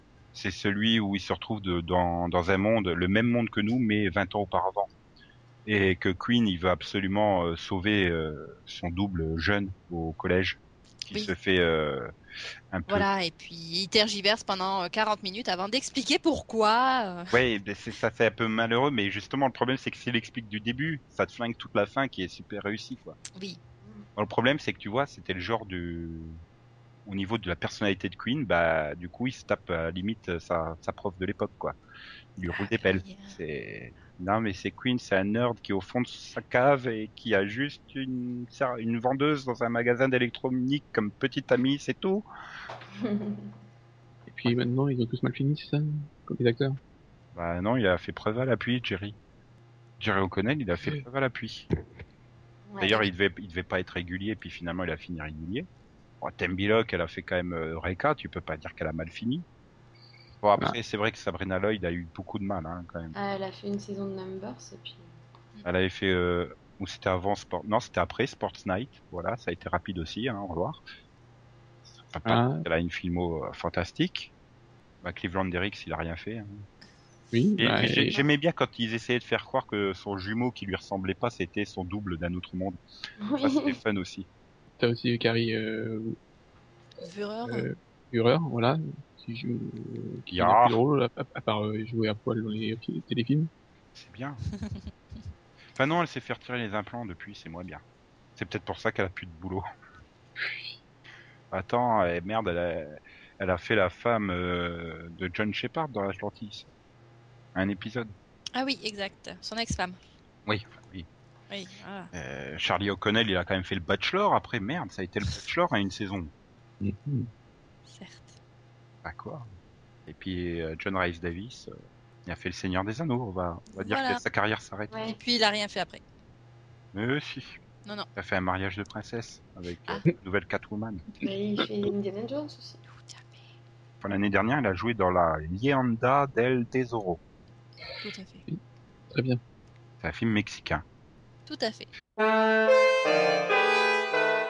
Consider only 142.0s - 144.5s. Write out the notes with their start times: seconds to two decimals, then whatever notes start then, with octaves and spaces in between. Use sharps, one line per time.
142.18 A3
142.67 C5
143.05 D3 D#3 F3 D5
143.50 A3 G4 G#4 B4
144.12 D#3 A3 B4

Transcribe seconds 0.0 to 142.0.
c'est celui où il se retrouve de- dans, dans un monde, le même monde que nous, mais 20 ans auparavant. Et que Queen, il veut absolument euh, sauver euh, son double jeune au collège, qui Oui. se fait euh, un peu... Voilà, et puis il tergiverse pendant euh, 40 minutes avant d'expliquer pourquoi. euh. Ouais, ben, c'est- ça fait un peu malheureux, mais justement le problème c'est que s'il explique du début, ça te flingue toute la fin qui est super réussie, quoi. Oui, Alors, le problème, c'est que tu vois, c'était le genre du, au niveau de la personnalité de Queen, bah, du coup, il se tape à la limite sa, sa prof de l'époque, quoi. Il lui roule des pelles. oui. C'est, non, mais c'est Queen, c'est un nerd qui est au fond de sa cave et qui a juste une, une vendeuse dans un magasin d'électronique comme petite amie, c'est tout. Et puis maintenant, ils ont tous mal fini, c'est ça Comme les acteurs? Bah, non, il a fait preuve à l'appui, Jerry. Jerry O'Connell, il a fait Oui. preuve à l'appui. Ouais. D'ailleurs, il devait, il devait pas être régulier, puis finalement, il a fini régulier. Bon, Tembilock, elle a fait quand même euh, Reka, tu peux pas dire qu'elle a mal fini. Bon, après, c'est vrai que Sabrina Lloyd a eu beaucoup de mal, hein, quand même. Ah, elle a fait une saison de Numbers et puis. Elle avait fait, euh, ou c'était avant Sport, non, c'était après Sports Night. Voilà, ça a été rapide aussi, hein, on va voir. Enfin, pas- Ah. Elle a une filmo euh, fantastique. Bah, Cleveland Derricks, il a rien fait. hein. Oui, Et bah, J'aimais bien quand ils essayaient de faire croire que son jumeau qui lui ressemblait pas, c'était son double d'un autre monde. Ça, c'était fun aussi. t'as aussi Carrie euh, euh, Führer, voilà, qui joue, qui n'a plus de rôle, à, à- à part euh, jouer à poil dans les fi- téléfilms. C'est bien. enfin non, elle s'est fait retirer les implants depuis, c'est moins bien. C'est peut-être pour ça qu'elle a plus de boulot. Attends, eh, merde, elle a, elle a fait la femme euh, de John Shepard dans Atlantis. Un épisode. Ah oui, exact. Son ex-femme. Oui, oui. Oui, voilà. Euh, Charlie O'Connell, il a quand même fait le Bachelor. Après, merde, ça a été le Bachelor à une saison. Mhm. Certes. Ah quoi Et puis euh, John Rice Davis, euh, il a fait le Seigneur des Anneaux. On va, on va dire Voilà. que sa carrière s'arrête. Ouais. Et puis il a rien fait après. Mais si. Non, non. Il a fait un mariage de princesse avec euh, Ah. la nouvelle Catwoman. Mais il fait Indiana Jones aussi. Tout à fait. Enfin, L'année dernière, il a joué dans la Lienda del Tesoro. Tout à fait. Très bien. C'est un film mexicain. Tout à fait.